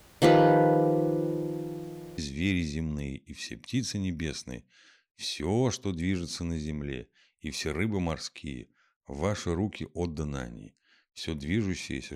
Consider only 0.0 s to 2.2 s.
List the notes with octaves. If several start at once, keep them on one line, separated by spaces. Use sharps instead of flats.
D#3 F3 G4 B4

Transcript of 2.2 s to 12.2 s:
звери земные и все птицы небесные, все, что движется на земле, и все рыбы морские, ваши руки отданы они. Все движущееся,